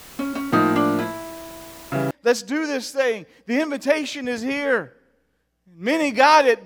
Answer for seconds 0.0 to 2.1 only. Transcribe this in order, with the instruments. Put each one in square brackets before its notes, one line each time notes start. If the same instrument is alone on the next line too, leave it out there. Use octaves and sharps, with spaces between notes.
[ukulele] C#4
C#4
[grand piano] A2 F3 A#3 [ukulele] D#4
[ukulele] D4
E4
[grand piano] C#3 E3 G3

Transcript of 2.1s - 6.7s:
Let's do this thing. The invitation is here. Many got it,